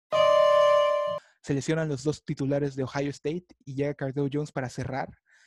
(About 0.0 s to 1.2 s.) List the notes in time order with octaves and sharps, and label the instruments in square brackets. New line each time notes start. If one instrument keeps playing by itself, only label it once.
[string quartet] D5 C6 [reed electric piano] D#5